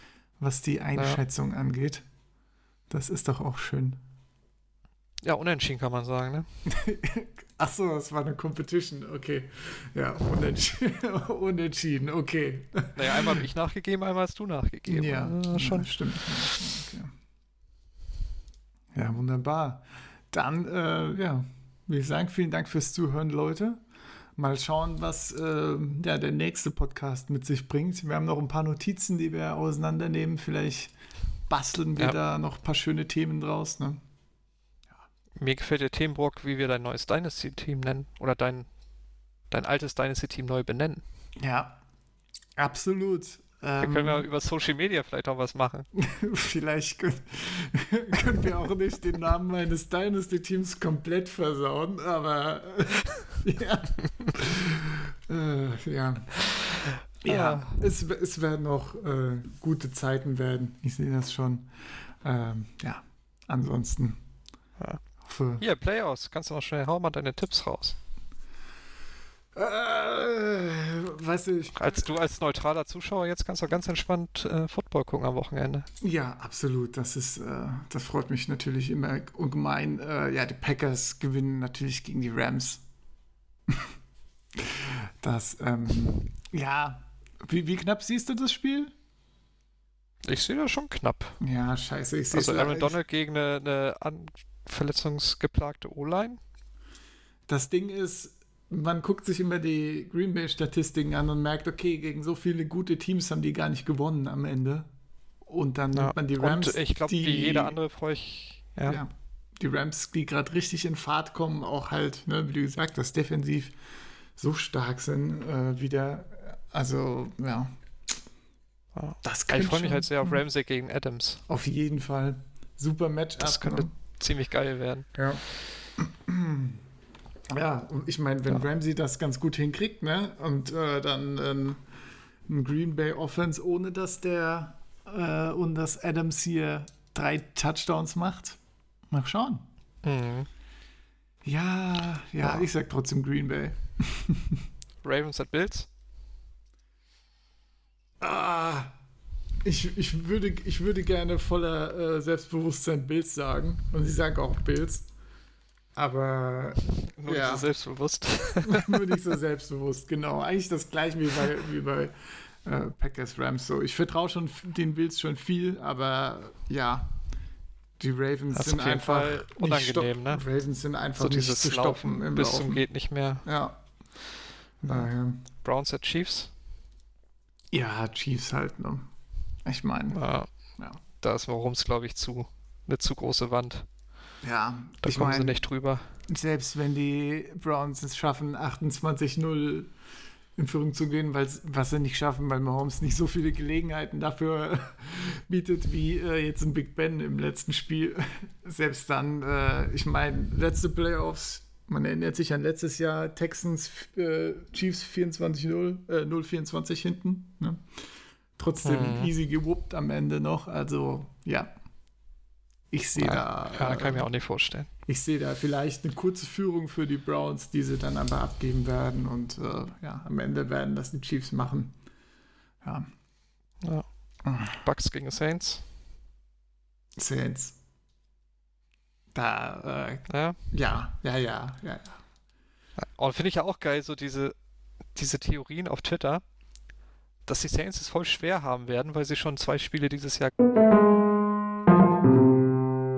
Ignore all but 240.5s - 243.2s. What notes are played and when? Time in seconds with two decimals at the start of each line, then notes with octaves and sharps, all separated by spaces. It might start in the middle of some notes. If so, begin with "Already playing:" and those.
240.59 B3
240.76 A3
240.91 G#3
241.87 F3
242.00 F3
242.24 C3
242.36 C3